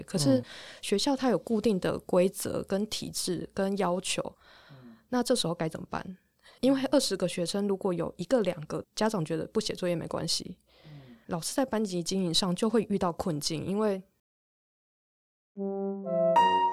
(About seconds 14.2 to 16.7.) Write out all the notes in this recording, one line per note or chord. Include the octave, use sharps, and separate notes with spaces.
G3
F3 C5 E5
F#2 A#5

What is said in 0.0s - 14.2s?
可是学校它有固定的规则、跟体制、跟要求，那这时候该怎么办？因为二十个学生如果有一个、两个家长觉得不写作业没关系，老师在班级经营上就会遇到困境，因为。